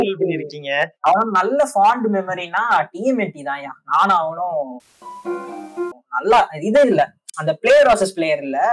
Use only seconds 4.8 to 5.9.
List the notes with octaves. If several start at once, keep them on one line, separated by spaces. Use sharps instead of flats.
B5
C#4 F4 B4 G5
D#4 F5 G5 A5
F4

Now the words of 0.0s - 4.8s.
பண்ணிருக்கீங்க அவன் நல்ல ஃபாண்ட் மெமரினா டிஎம்என்டி தான்யா நானும் அவனும்